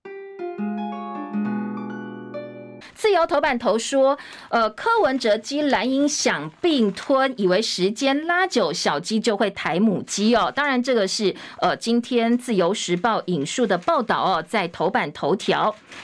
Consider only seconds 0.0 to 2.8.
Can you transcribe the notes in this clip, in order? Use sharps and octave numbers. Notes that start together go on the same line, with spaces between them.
G4
F4
G#3
G#5
C#5
D4
G#3
B2
D6
F#6
D5